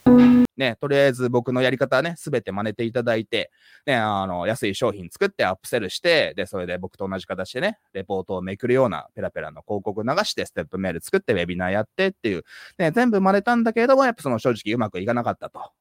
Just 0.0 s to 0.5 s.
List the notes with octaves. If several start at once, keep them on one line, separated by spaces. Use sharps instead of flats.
B3